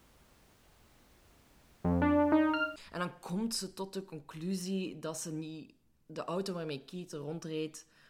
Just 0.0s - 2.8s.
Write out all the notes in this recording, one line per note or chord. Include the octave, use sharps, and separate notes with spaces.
F2
D4
D#4
F6